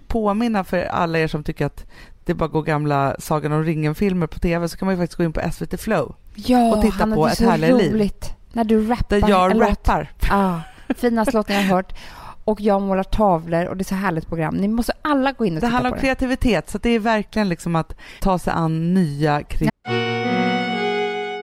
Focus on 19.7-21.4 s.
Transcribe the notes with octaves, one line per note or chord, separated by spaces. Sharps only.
A#2 F#4 A#4 F#5
F#3 A#3 B3
G#4